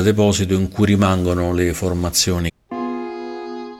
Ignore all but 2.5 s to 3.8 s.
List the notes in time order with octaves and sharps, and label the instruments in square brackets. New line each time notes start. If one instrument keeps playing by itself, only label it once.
[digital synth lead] B3 [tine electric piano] F4 [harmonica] G#4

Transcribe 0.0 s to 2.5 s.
deposito in cui rimangono le formazioni